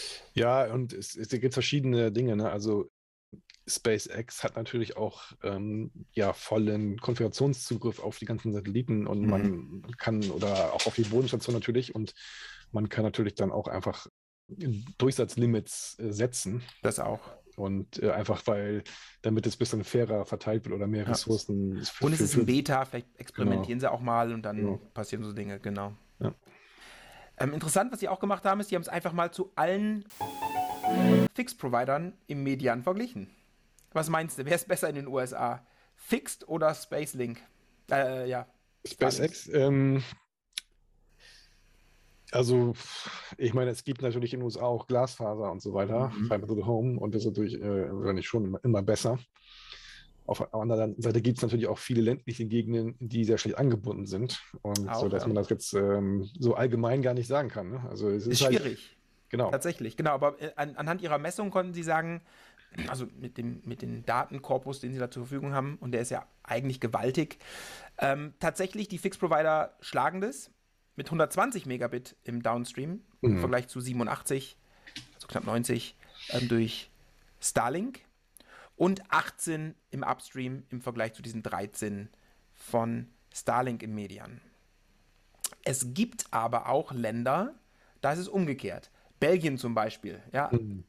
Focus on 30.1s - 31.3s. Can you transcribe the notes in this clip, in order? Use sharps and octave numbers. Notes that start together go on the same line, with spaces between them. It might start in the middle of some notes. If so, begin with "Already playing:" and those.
G#5
A5
F#5
G#5
B2 F#3 A3 E4 F#5
C#5
C#5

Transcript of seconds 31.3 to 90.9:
Fix-Providern im Median verglichen. Was meinst du, wer ist besser in den USA? Fixed oder Spacelink? Äh, ja. SpaceX, ähm, also, ich meine, es gibt natürlich in den USA auch Glasfaser und so weiter, mhm. Fiber to the Home, und das ist natürlich, äh, nicht schon immer besser. Auf der anderen Seite gibt es natürlich auch viele ländliche Gegenden, die sehr schlecht angebunden sind. Und auch, so, dass ja. man das jetzt ähm, so allgemein gar nicht sagen kann. Ne? Also es ist, ist halt, schwierig. Genau. Tatsächlich, genau. Aber äh, an, anhand ihrer Messung konnten sie sagen, also mit dem, mit dem Datenkorpus, den sie da zur Verfügung haben, und der ist ja eigentlich gewaltig, ähm, tatsächlich die Fix-Provider schlagen das mit 120 Megabit im Downstream mhm. im Vergleich zu 87, also knapp 90, ähm, durch Starlink und 18 im Upstream im Vergleich zu diesen 13 von Starlink im Median. Es gibt aber auch Länder, da ist es umgekehrt. Belgien zum Beispiel. Ja, mhm.